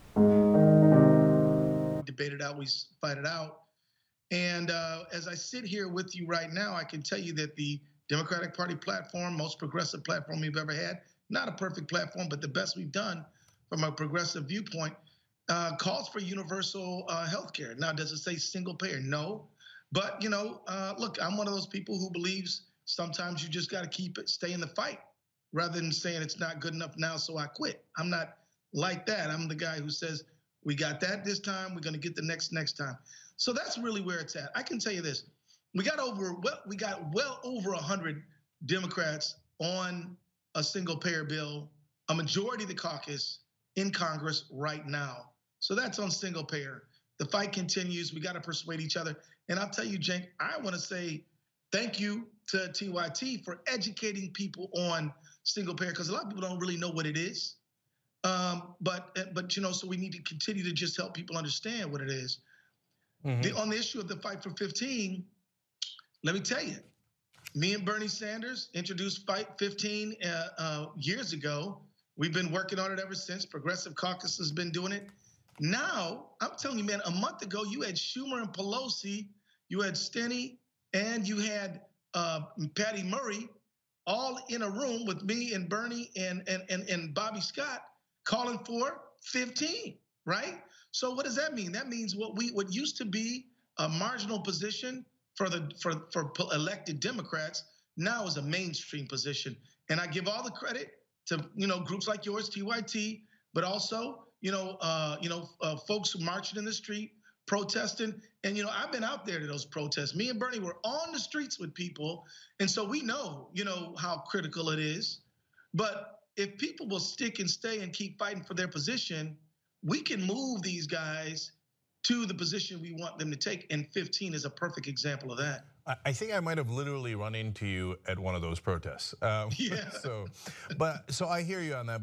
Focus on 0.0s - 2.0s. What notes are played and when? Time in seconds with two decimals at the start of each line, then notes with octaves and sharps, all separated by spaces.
0.16 G#2 G#3
0.54 D#3 D#4
0.82 D#4
0.92 C3 C4